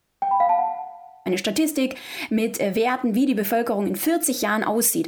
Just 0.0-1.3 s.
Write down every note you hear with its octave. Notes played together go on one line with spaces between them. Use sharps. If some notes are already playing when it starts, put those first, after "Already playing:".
G5
B5
F5
A5
F#5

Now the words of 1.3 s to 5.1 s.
eine Statistik mit äh, Werten, wie die Bevölkerung in 40 Jahren aussieht.